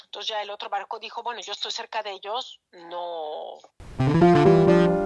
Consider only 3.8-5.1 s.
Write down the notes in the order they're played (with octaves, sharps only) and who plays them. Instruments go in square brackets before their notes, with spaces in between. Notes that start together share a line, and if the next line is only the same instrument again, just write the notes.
[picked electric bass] C3
D3
E3
[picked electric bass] F3 [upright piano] F4
[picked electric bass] D3
[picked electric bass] E3 [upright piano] G3
[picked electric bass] F3 [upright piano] D4